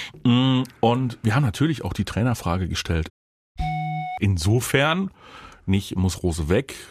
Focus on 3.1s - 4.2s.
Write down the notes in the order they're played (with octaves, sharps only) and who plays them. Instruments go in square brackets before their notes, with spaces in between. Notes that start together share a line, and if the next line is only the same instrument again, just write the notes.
[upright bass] D#3 [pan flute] F#5